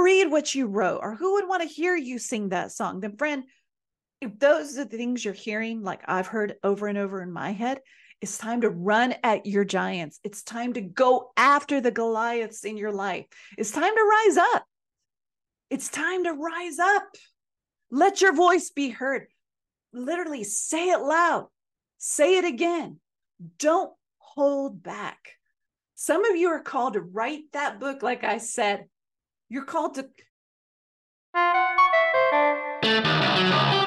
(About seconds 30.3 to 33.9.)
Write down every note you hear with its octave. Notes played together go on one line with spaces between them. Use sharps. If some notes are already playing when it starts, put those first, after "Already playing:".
F4
F#5
C#6
E5
C5
D4
A3
D#2
C2
F#3
C#2
G4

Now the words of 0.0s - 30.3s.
read what you wrote? Or who would want to hear you sing that song? Then, friend, if those are the things you're hearing, like I've heard over and over in my head, it's time to run at your giants. It's time to go after the Goliaths in your life. It's time to rise up. It's time to rise up. Let your voice be heard. Literally say it loud. Say it again. Don't hold back. Some of you are called to write that book, like I said. You're called to,